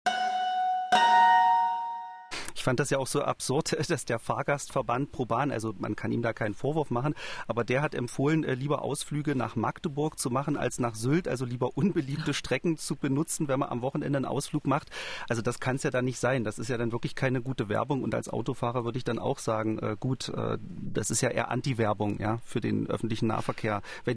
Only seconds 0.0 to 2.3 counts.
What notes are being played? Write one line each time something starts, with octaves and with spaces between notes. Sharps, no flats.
F#5
F#5 A#5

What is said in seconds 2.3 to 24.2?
Ich fand das ja auch so absurd, dass der Fahrgastverband ProBahn, also man kann ihm da keinen Vorwurf machen, aber der hat empfohlen, äh, lieber Ausflüge nach Magdeburg zu machen als nach Sylt, also lieber unbeliebte Strecken zu benutzen, wenn man am Wochenende einen Ausflug macht. Also das kann es ja dann nicht sein. Das ist ja dann wirklich keine gute Werbung und als Autofahrer würde ich dann auch sagen, äh, gut, äh, das ist ja eher Anti-Werbung ja, für den öffentlichen Nahverkehr, wenn